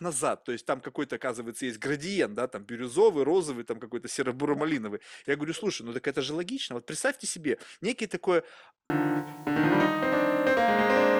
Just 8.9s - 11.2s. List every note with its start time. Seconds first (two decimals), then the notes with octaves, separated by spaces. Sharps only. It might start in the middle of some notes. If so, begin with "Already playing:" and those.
Already playing: D3 D#3 F3
9.47 D3
9.56 D#3
9.63 F3
9.72 G3
9.80 D#4
10.02 C4
10.13 D4
10.47 C4
10.57 A#3
10.68 G#3
10.78 G#3
10.90 C4
10.96 D4